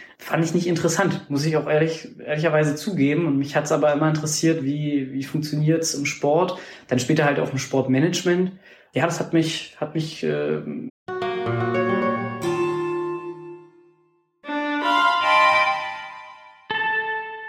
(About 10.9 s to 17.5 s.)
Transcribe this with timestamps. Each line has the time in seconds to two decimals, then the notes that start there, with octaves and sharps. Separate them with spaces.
11.08 F#4
11.22 A#3
11.46 A#2
11.60 F#4
11.74 C#5
11.89 G3
12.02 C#5
12.42 D#3 F4 G5 A5
14.44 D4
14.81 F5 B5 C6
15.22 D#5 G5 A5 B5 C6
16.71 A4 A5